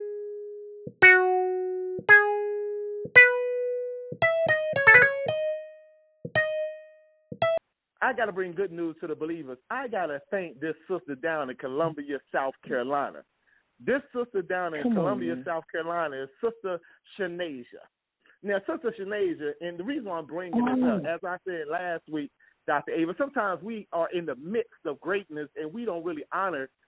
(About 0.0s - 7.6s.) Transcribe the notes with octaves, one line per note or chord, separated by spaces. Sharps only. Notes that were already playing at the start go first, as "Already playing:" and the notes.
Already playing: G#4
F#4
G#4
B4
E5
D#5
C#5
A4
B4
C#5
D#5
D#5
E5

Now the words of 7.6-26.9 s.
I got to bring good news to the believers. I got to thank this sister down in Columbia, South Carolina. This sister down in Come Columbia, on, South Carolina is Sister Shanasia. Now, Sister Shanasia, and the reason I'm bringing this up, as I said last week, Dr. Ava, sometimes we are in the midst of greatness and we don't really honor